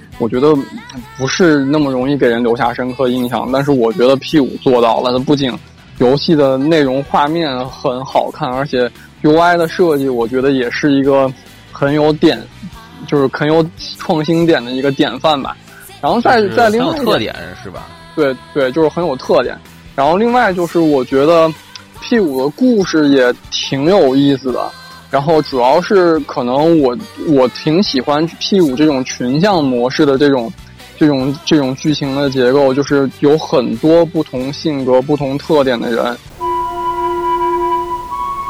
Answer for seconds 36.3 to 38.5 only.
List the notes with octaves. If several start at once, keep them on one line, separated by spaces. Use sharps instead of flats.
F4 B5
C#6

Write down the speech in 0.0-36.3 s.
我觉得不是那么容易给人留下深刻印象。但是我觉得 P 五做到了，它不仅 游戏的内容画面很好看，而且 UI 的设计，我觉得也是一个 很有点，就是很有创新点的一个典范吧。然后再再另外特点是吧？对对，就是很有特点。然后另外就是我觉得 P 五的故事也挺有意思的。然后主要是可能我 我挺喜欢 P 五这种群像模式的这种。这种这种剧情的结构就是有很多不同性格、不同特点的人，